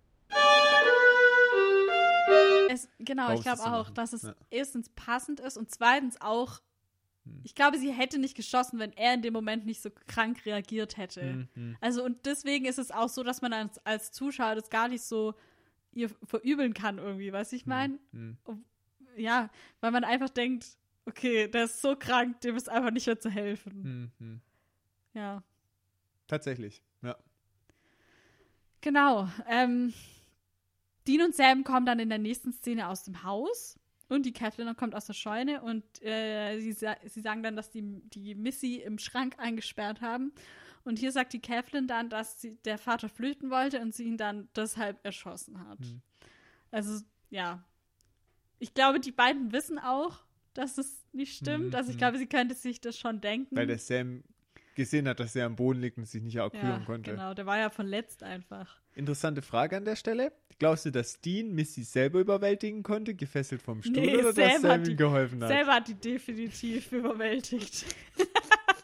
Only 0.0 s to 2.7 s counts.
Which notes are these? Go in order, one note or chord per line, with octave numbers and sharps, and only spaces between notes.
D5 G#5
B4
G4
F5
G4 D#5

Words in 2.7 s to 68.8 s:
Es, genau, ich glaube auch, dass es Ja. erstens passend ist und zweitens auch, Hm. ich glaube, sie hätte nicht geschossen, wenn er in dem Moment nicht so krank reagiert hätte. Hm, hm. Also und deswegen ist es auch so, dass man als, als Zuschauer das gar nicht so ihr verübeln kann irgendwie, weißt du, ich meine? hm. Ja, weil man einfach denkt, okay, der ist so krank, dem ist einfach nicht mehr zu helfen. Hm, hm. Ja, Tatsächlich, ja. Genau. Ähm, Dean und Sam kommen dann in der nächsten Szene aus dem Haus und die Kathleen kommt aus der Scheune und äh, sie, sa sie sagen dann, dass die, die Missy im Schrank eingesperrt haben. Und hier sagt die Kathleen dann, dass sie, der Vater flüchten wollte und sie ihn dann deshalb erschossen hat. Hm. Also, ja. Ich glaube, die beiden wissen auch, dass es nicht stimmt. Mhm, Also, ich mhm. glaube, sie könnte sich das schon denken. Weil der Sam gesehen hat, dass er am Boden liegt und sich nicht auch ja, konnte. genau. Der war ja verletzt einfach. Interessante Frage an der Stelle. Glaubst du, dass Dean Missy selber überwältigen konnte, gefesselt vom Stuhl, Nee, oder Sam dass Sam ihm geholfen hat? Selber hat die definitiv überwältigt.